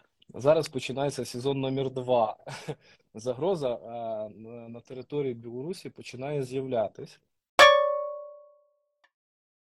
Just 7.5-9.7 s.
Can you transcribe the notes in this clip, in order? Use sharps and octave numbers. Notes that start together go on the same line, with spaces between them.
C#5 D5 C#6